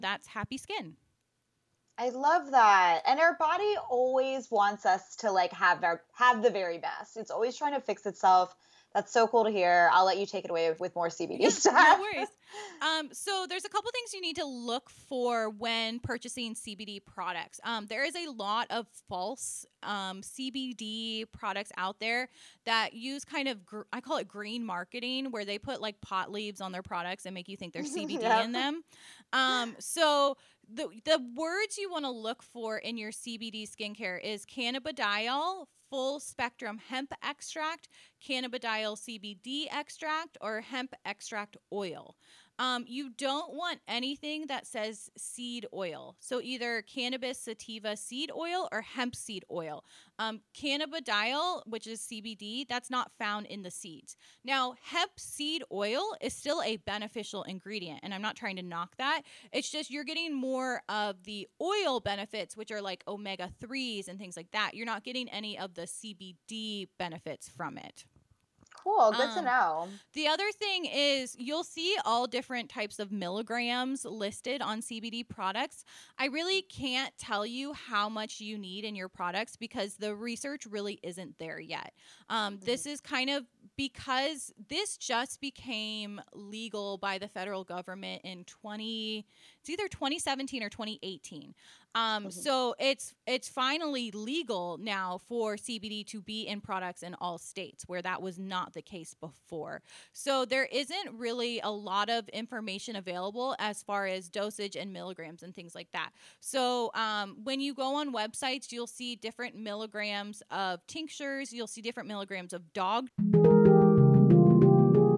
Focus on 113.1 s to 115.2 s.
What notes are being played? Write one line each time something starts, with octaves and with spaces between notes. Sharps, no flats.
F3 G#3
E3 G#4
A#4
G#3
E3 G4
G#3
C#3
G3 A#3
E3 F4
G3 A#3
C#3 G4
F3 A#3
E3 G#4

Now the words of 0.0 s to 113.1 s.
that's happy skin. I love that. And our body always wants us to like have our have the very best. It's always trying to fix itself that's so cool to hear. I'll let you take it away with more CBD stuff. no worries. Um, so there's a couple things you need to look for when purchasing CBD products. Um, there is a lot of false um, CBD products out there that use kind of gr- I call it green marketing, where they put like pot leaves on their products and make you think there's CBD yep. in them. Um, so the the words you want to look for in your CBD skincare is cannabidiol, full spectrum hemp extract, cannabidiol CBD extract, or hemp extract oil. Um, you don't want anything that says seed oil. So either cannabis sativa seed oil or hemp seed oil. Um, cannabidiol, which is CBD, that's not found in the seeds. Now, hemp seed oil is still a beneficial ingredient, and I'm not trying to knock that. It's just you're getting more of the oil benefits, which are like omega 3s and things like that. You're not getting any of the CBD benefits from it. Cool. Good um, to know. The other thing is you'll see all different types of milligrams listed on CBD products. I really can't tell you how much you need in your products because the research really isn't there yet. Um, mm-hmm. This is kind of because this just became legal by the federal government in 20 it's either 2017 or 2018 um, mm-hmm. so it's it's finally legal now for cbd to be in products in all states where that was not the case before so there isn't really a lot of information available as far as dosage and milligrams and things like that so um, when you go on websites you'll see different milligrams of tinctures you'll see different milligrams of dog